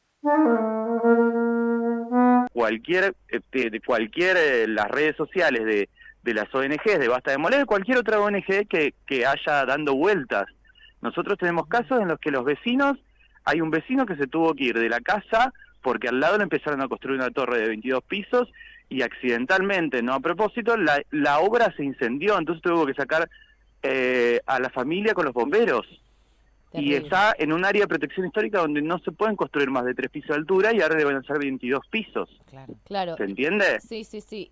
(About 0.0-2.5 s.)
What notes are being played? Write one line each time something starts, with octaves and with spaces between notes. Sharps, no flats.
D4
D#4
A#3
A3
A#3
A3
A#3
A#3
A#3
B3